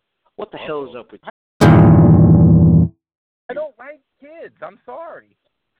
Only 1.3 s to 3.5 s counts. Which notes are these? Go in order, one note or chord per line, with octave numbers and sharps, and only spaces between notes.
E2 G2 A#2 D#3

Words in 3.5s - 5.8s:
I don't like kids. I'm sorry.